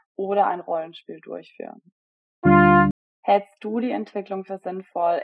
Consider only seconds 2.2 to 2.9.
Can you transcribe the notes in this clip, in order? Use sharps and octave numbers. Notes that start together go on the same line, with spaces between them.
D2 D3 G3 D4 F4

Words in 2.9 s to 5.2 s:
Hältst du die Entwicklung für sinnvoll?